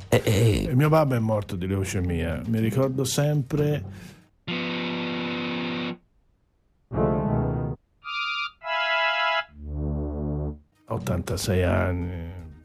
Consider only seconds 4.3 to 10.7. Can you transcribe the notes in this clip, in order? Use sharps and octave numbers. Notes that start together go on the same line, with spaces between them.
F3 B3
C2 D3 F3 G#3 A3
C#2 B2 D#3
D6 D#6 F6
E5 F5 G#5 B5 E6
D2